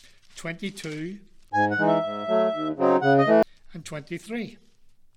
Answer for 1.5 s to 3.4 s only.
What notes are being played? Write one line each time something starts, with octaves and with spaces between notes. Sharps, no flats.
G#2 G#5
F#5
E3 G#3 D#4
E5
G#2
F#3 A3
D#2
C#3 F#3 C4 D#4
C#3 F#5
D#5
E3 A3